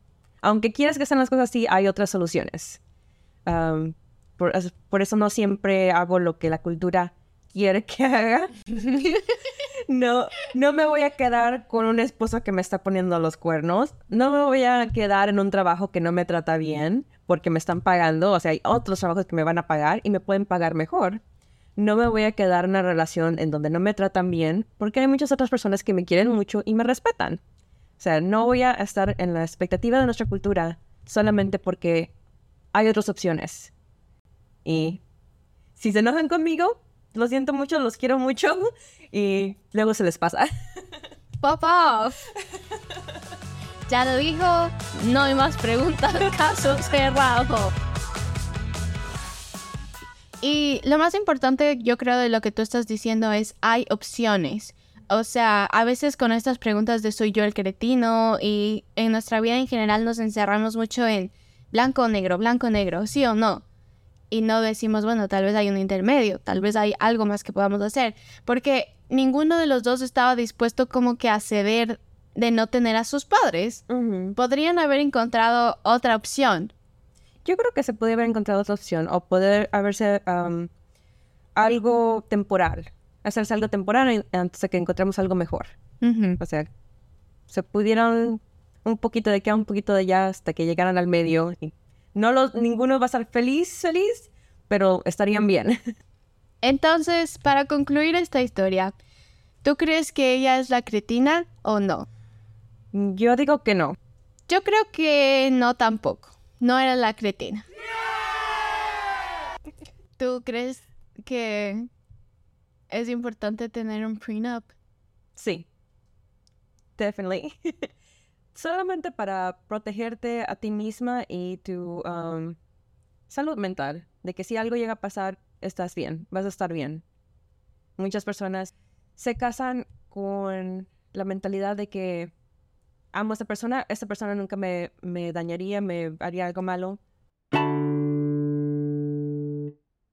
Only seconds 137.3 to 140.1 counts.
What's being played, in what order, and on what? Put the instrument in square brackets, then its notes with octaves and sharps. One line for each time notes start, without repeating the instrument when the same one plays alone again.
[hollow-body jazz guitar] D3 F#4 E5 A5 B5